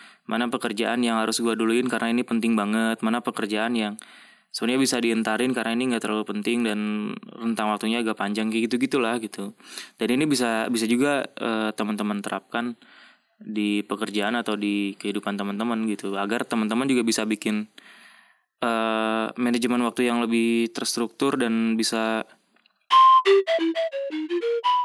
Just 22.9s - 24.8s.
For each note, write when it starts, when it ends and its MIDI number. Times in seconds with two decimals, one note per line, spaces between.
22.91 23.18 84
23.25 23.39 67
23.47 23.57 76
23.60 23.70 64
23.75 23.87 76
23.92 24.08 73
24.11 24.25 63
24.29 24.37 65
24.41 24.58 70
24.64 24.81 83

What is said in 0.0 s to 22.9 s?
Mana pekerjaan yang harus gue duluin karena ini penting banget. Mana pekerjaan yang sebenarnya bisa dientarin karena ini nggak terlalu penting dan rentang waktunya agak panjang kayak gitu gitulah gitu. Dan ini bisa bisa juga uh, teman-teman terapkan di pekerjaan atau di kehidupan teman-teman gitu. Agar teman-teman juga bisa bikin uh, manajemen waktu yang lebih terstruktur dan bisa